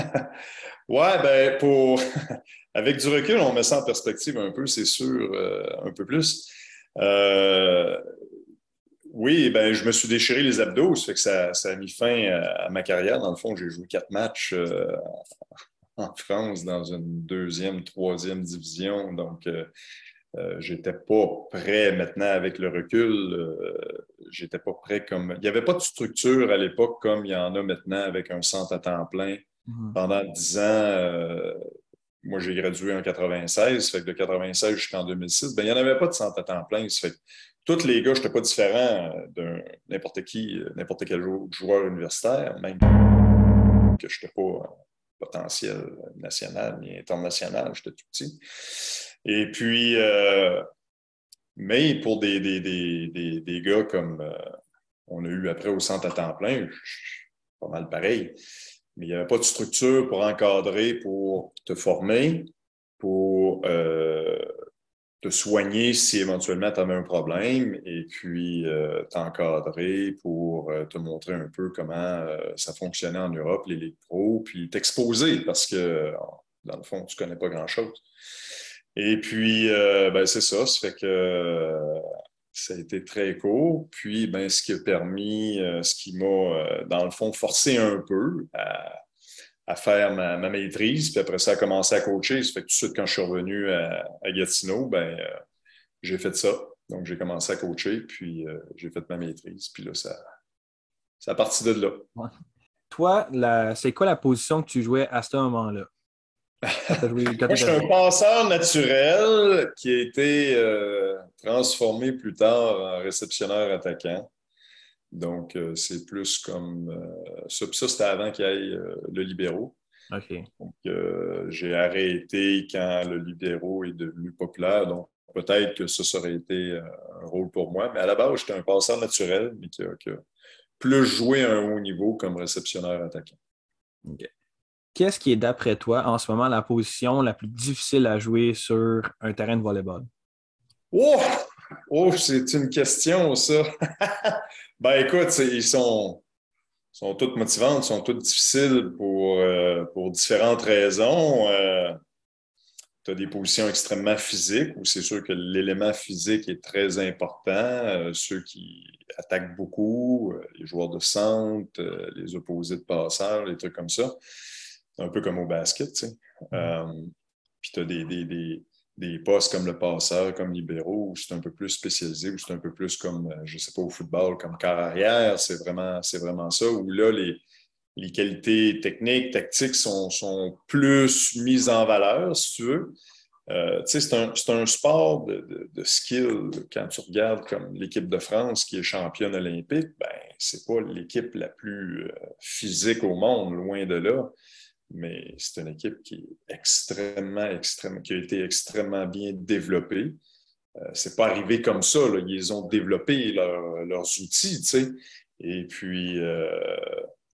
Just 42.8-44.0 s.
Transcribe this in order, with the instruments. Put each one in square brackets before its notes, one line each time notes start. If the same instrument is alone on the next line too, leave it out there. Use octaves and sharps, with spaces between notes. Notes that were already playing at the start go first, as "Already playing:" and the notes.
[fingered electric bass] C2 G#2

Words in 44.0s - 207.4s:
que je n'étais pas potentiel national ni international, j'étais tout petit. Et puis, euh, mais pour des, des, des, des, gars comme euh, on a eu après au centre à temps plein, pas mal pareil, mais il n'y avait pas de structure pour encadrer, pour te former, pour euh, te soigner si éventuellement tu avais un problème et puis euh, t'encadrer pour euh, te montrer un peu comment euh, ça fonctionnait en Europe, les ligues pro, puis t'exposer parce que dans le fond, tu connais pas grand-chose. Et puis, ben, c'est ça, ça fait que ça a été très court. Puis, ben, ce qui a permis, ce qui m'a, dans le fond, forcé un peu à à faire ma, maîtrise. Puis après ça, a commencé à coacher. Ça fait que tout de suite, quand je suis revenu à, Gatineau, ben, euh, j'ai fait ça. Donc, j'ai commencé à coacher, puis euh, j'ai fait ma maîtrise. Puis là, ça, ça a parti de là. Toi, c'est quoi la position que tu jouais à ce moment-là? je suis un passeur naturel qui a été euh, transformé plus tard en réceptionneur attaquant. Donc, euh, c'est plus comme euh, ça. ça, c'était avant qu'il y ait euh, le libéraux. Donc, j'ai arrêté quand le libéraux est devenu populaire. Donc, peut-être que ça, ça aurait été un rôle pour moi. Mais à la base, j'étais un passeur naturel, mais qui a, plus joué à un haut niveau comme réceptionneur attaquant. Qu'est-ce qui est, d'après toi, en ce moment, la position la plus difficile à jouer sur un terrain de volleyball? Oh! Oh, c'est une question, ça. ben, écoute, ils sont, sont toutes motivantes, sont toutes difficiles pour, euh, pour différentes raisons. Euh, tu as des positions extrêmement physiques où c'est sûr que l'élément physique est très important. Euh, ceux qui attaquent beaucoup, les joueurs de centre, les opposés de passeurs, les trucs comme ça. Un peu comme au basket, tu sais. Mm-hmm. puis tu as des, des, des, des postes comme le passeur, comme libéraux, où c'est un peu plus spécialisé, où c'est un peu plus comme, euh, je sais pas, au football, comme quart arrière. C'est vraiment, c'est vraiment ça, où là, les, les qualités techniques, tactiques sont, sont plus mises en valeur, si tu veux. Euh, c'est un, un sport de, de, de, skill. Quand tu regardes comme l'équipe de France qui est championne olympique, ben c'est pas l'équipe la plus euh, physique au monde, loin de là mais c'est une équipe qui est extrêmement, extrêmement, qui a été extrêmement bien développée. Euh, c'est pas arrivé comme ça. Là. Ils ont développé leurs outils, tu sais. Et puis, euh,